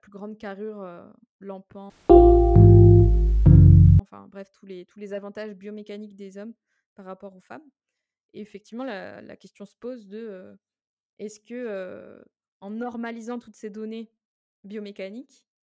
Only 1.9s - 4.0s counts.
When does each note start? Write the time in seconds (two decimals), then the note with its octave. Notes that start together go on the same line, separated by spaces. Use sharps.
2.10 A1 F4 G4
2.56 G#2 E3
3.00 G#1
3.46 F#2 C#3 E3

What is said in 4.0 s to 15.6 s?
enfin bref, tous les, tous avantages biomécaniques des hommes par rapport aux femmes. Et effectivement, la, la question se pose de est-ce que en normalisant toutes ces données biomécaniques,